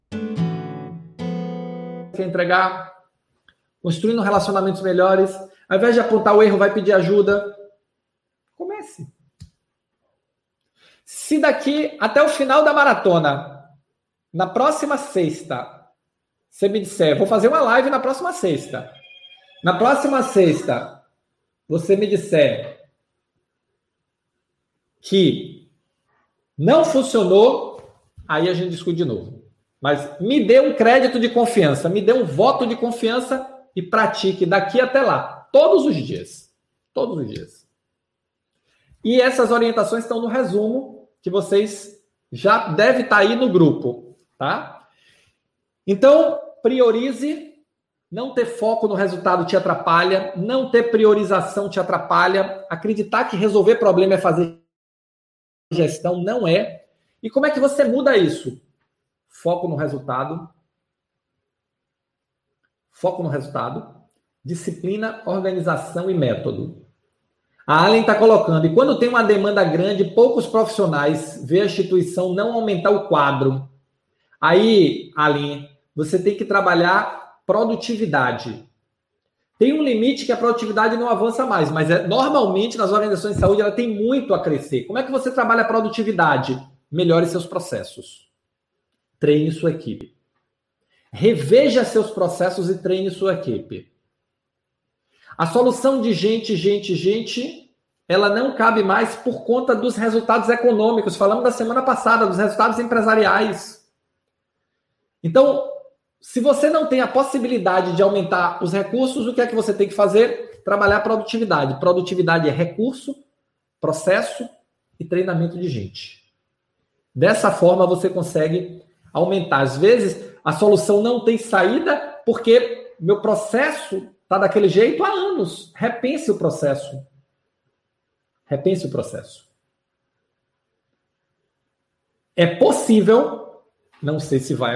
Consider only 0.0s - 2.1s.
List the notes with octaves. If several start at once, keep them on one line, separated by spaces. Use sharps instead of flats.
G#3 A3 B3 D4
A2 D3 E3 C#4 F#4
F3 G#3 B3 A4